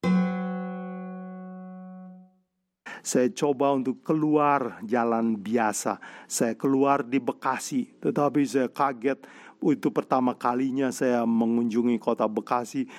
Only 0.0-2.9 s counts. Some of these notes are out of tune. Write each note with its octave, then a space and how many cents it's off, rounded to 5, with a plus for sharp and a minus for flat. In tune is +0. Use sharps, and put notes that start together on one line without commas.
F#3 +0 C5 -40 G5 +0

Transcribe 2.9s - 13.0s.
Saya coba untuk keluar jalan biasa. Saya keluar di Bekasi, tetapi saya kaget itu pertama kalinya saya mengunjungi kota Bekasi.